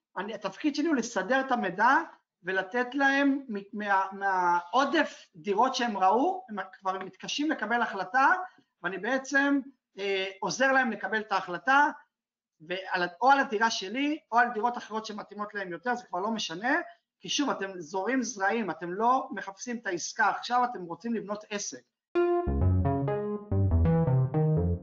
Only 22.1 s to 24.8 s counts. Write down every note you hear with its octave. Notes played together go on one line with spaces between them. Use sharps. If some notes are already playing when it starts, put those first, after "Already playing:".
F4
C#2
F#2
C#3
G#3
G2
E2
E3
C3
D#3
F2